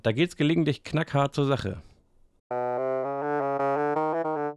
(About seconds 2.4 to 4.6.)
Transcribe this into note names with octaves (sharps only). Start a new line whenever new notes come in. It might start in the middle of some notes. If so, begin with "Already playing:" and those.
B2
C3
C#3
D3
C#3
C#3
D3
D#3
E3
D#3
D3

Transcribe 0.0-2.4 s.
Da geht es gelegentlich knackhart zur Sache.